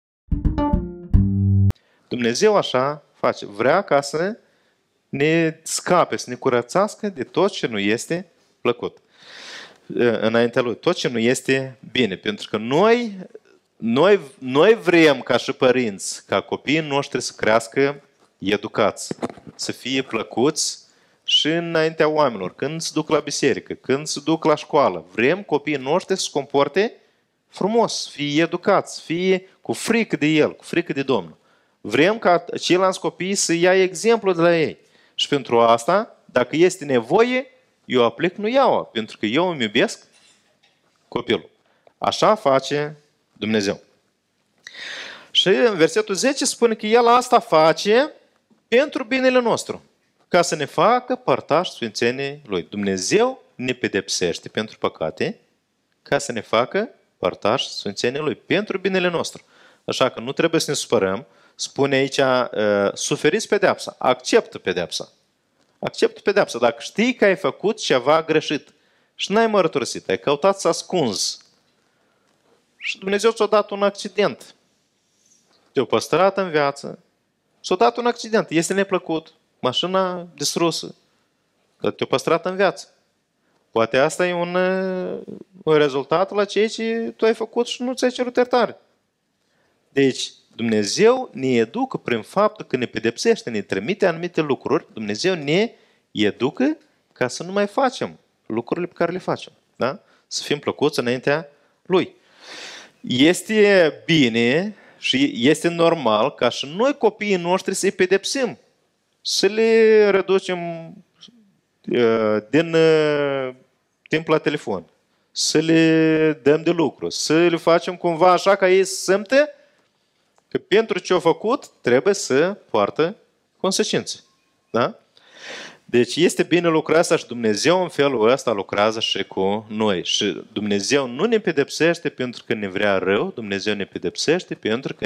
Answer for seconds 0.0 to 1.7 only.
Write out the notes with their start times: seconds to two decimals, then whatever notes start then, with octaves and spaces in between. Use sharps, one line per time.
0.32 D4
0.45 D#4
0.58 D4
0.73 F3
1.14 G2